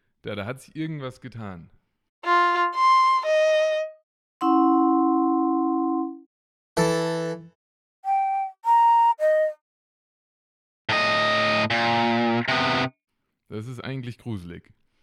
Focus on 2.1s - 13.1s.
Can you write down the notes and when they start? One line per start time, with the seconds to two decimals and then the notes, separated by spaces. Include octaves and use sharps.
2.25 F4
2.75 C6
3.26 D#5
4.41 C#4 E4 F#5 C6
6.77 E3 A4
8.05 G5
8.65 A#5
9.20 D#5
10.89 A2 D#5
11.70 A#2
12.48 C3 B3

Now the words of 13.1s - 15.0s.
Das ist eigentlich gruselig.